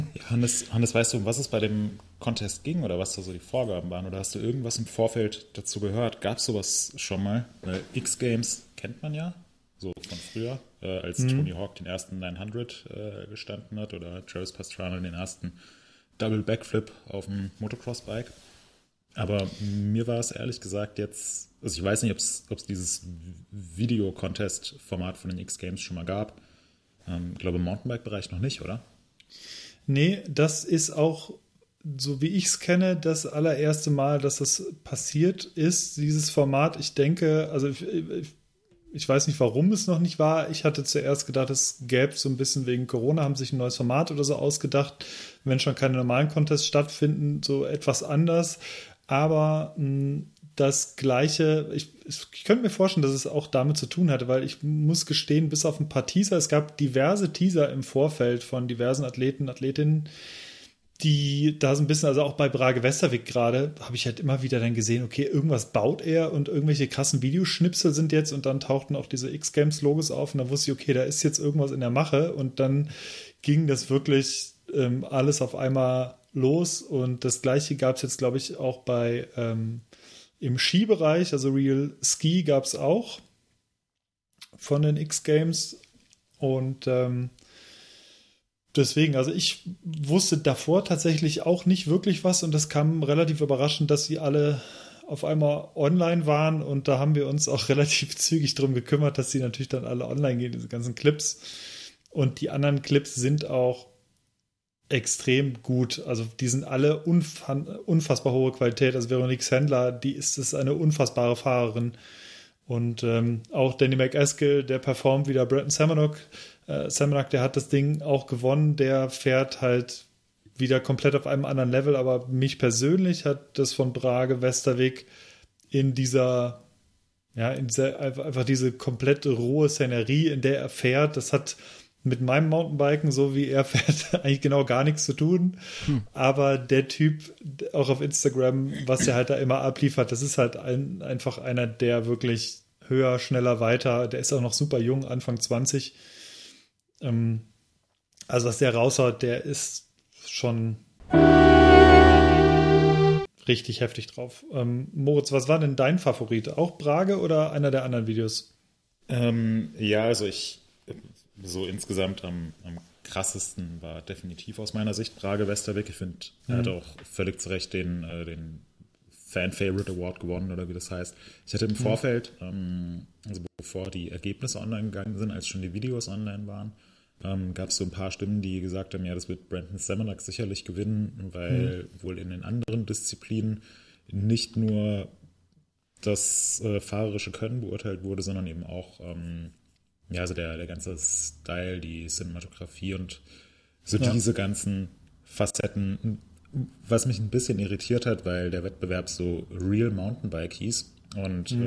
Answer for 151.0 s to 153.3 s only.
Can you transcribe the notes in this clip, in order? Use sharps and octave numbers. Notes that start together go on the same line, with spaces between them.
D#2 D#3 D4 E4 F#4 G4